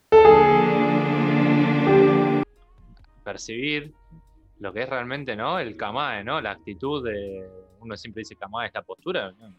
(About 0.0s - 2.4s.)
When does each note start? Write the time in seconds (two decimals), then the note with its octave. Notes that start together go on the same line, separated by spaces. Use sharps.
0.12 A4
0.24 D3 F3 A#3 D4 G#4
1.87 G4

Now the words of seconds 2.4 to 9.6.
percibir lo que es realmente, ¿no? El kamae, ¿no? La actitud de, uno siempre dice kamae es la postura,